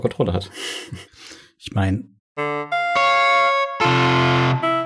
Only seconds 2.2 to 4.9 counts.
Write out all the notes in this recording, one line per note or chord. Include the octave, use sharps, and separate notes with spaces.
D3
F5
C#5
C3 F4 A4
E4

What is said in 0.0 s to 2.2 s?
Kontrolle hat. Ich meine,